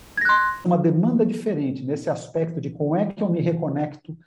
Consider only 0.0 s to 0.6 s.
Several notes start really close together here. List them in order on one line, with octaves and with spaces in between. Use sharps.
G#6 A#6 F#6 C6